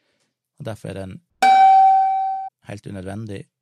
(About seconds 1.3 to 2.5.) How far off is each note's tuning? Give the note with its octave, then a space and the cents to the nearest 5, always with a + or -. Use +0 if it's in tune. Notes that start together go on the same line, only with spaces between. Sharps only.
G5 -30